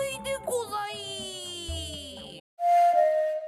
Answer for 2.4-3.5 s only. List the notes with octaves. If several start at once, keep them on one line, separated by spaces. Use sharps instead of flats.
F5
D#5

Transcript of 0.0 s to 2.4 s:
でござい。